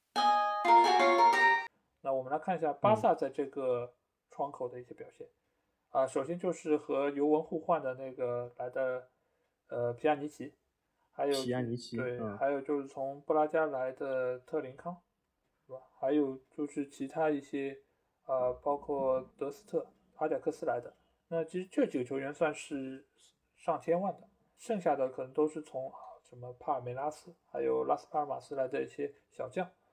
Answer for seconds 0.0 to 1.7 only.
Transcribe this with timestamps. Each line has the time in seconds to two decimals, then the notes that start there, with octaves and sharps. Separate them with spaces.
0.16 D#5 G#5
0.65 F4 A#4
0.84 F#4 G4 A4 G#5
0.99 F4 C#5 F5
1.18 A#4
1.33 G4 A#5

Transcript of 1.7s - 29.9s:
那我们来看一下巴萨在这个。窗口的一些表现，啊，首先就是和尤文互换的那个来的，呃，皮亚尼奇，还有皮亚尼奇，对，还有就是从布拉加来的特林康，是吧？还有就是其他一些，啊，包括德斯特、阿贾克斯来的，那其实这几个球员算是上千万的，剩下的可能都是从什么帕尔梅拉斯，还有拉斯帕尔马斯来的一些小将。